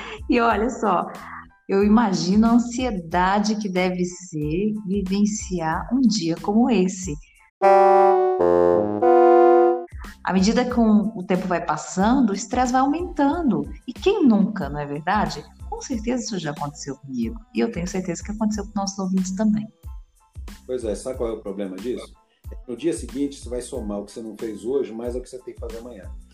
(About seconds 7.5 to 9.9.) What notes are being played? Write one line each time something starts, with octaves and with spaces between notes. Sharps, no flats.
G3 F#4
F2
G#2
B3 F4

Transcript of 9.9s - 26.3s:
À medida que o tempo vai passando, o estresse vai aumentando. E quem nunca, não é verdade? Com certeza isso já aconteceu comigo. E eu tenho certeza que aconteceu com nossos ouvintes também. Pois é, sabe qual é o problema disso? No dia seguinte, você vai somar o que você não fez hoje mais o que você tem que fazer amanhã.